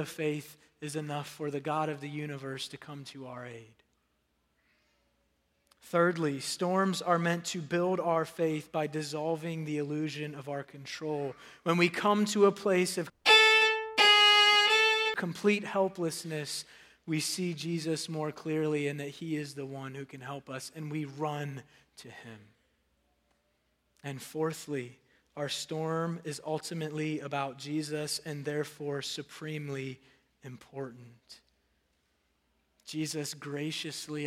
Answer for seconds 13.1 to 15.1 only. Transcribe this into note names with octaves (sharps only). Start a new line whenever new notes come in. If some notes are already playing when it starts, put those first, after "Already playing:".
A4
G#4
A4